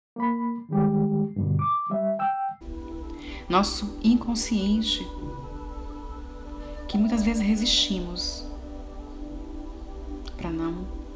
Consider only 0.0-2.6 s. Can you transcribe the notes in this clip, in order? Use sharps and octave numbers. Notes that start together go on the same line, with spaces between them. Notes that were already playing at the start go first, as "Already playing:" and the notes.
A#3 B5
D#3 G3 G#3 G4
G2 B2 D3
D6
G3 E5
G5 E6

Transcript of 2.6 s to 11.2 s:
Nosso inconsciente, que muitas vezes resistimos para não